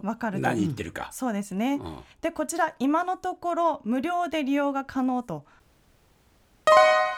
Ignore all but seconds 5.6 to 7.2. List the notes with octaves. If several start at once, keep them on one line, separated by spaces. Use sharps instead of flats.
D#5 F#5 C6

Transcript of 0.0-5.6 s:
わかると。何言ってるか。そうですね、うん。でこちら今のところ無料で利用が可能と